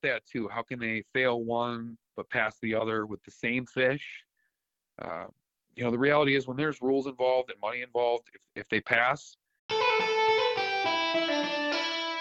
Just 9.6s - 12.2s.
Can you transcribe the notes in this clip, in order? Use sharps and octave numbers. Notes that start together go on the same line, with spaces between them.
A4
B4
A4
A4
A4
B4
G4
E4
E4
D4
D4
E4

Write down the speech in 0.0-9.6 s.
that too. How can they fail one but pass the other with the same fish? Uh, you know, the reality is when there's rules involved and money involved, if, if they pass,